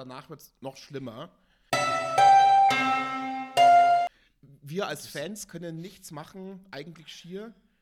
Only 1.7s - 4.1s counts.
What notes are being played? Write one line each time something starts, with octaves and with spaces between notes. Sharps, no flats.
E5
G5
C4
F5